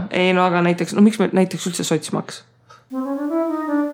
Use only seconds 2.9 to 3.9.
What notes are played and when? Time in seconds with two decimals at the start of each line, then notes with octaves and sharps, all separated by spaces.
2.91 C4
3.04 C#4
3.16 D4
3.29 E4
3.48 D#4
3.67 D4